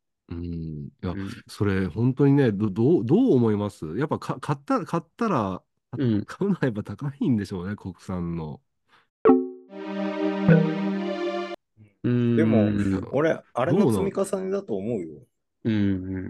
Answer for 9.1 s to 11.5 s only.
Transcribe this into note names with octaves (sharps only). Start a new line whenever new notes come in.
C4 F#4 A4
G3 D#4
E3 A#4 B4
F4 D5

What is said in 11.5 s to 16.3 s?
うん。でもうん。俺、あれのの積み重ねだと思うよ。うん。